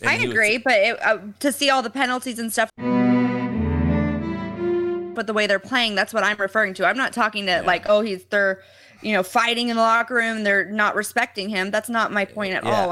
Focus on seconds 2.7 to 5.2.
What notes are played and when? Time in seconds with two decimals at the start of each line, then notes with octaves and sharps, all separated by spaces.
2.82 B2 G3 B3
3.52 E2 D3 A3
3.88 D4
4.22 A2 G3 E4
4.58 F4